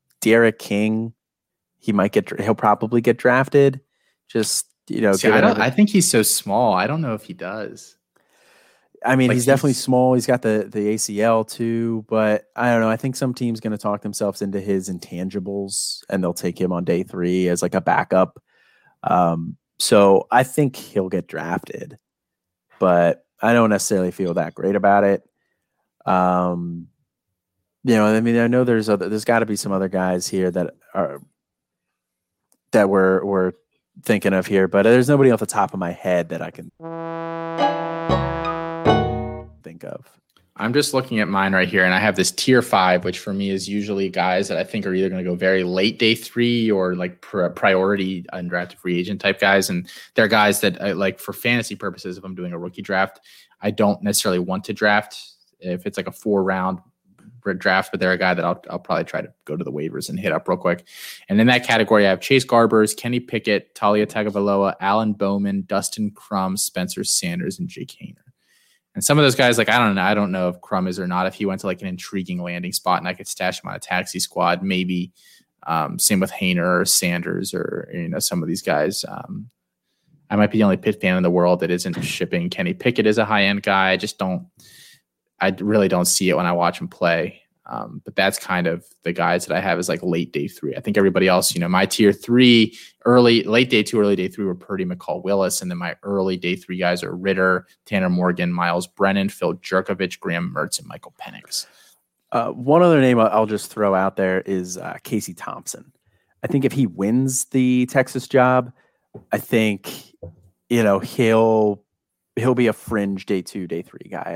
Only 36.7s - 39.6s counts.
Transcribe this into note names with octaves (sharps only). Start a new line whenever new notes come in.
E3
F3 D4 G#5
C#2 F#3 C#5 A#5
D#6
D#2 A2 D#3 A3 F#4 F#5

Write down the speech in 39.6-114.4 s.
think of. I'm just looking at mine right here, and I have this tier five, which for me is usually guys that I think are either going to go very late day three or like pr- priority undrafted free agent type guys. And they're guys that, I, like, for fantasy purposes, if I'm doing a rookie draft, I don't necessarily want to draft. If it's like a four round draft, but they're a guy that I'll, I'll probably try to go to the waivers and hit up real quick. And in that category, I have Chase Garbers, Kenny Pickett, Taulia Tagovailoa, Alan Bowman, Dustin Crum, Spencer Sanders, and Jake Haener. And some of those guys, like I don't know, I don't know if Crum is or not. If he went to like an intriguing landing spot and I could stash him on a taxi squad, maybe. Um, same with Haener or Sanders or you know some of these guys. Um, I might be the only Pitt fan in the world that isn't shipping Kenny Pickett as a high end guy. I just don't. I really don't see it when I watch him play. Um, but that's kind of the guys that I have is like late day three. I think everybody else, you know, my tier three, early, late day two, early day three were Purdy McCall Willis. And then my early day three guys are Ridder, Tanner Morgan, Myles Brennan, Phil Jurkovec, Graham Mertz, and Michael Penix. Uh, one other name I'll just throw out there is uh, Casey Thompson. I think if he wins the Texas job, I think, you know, he'll he'll be a fringe day two, day three guy.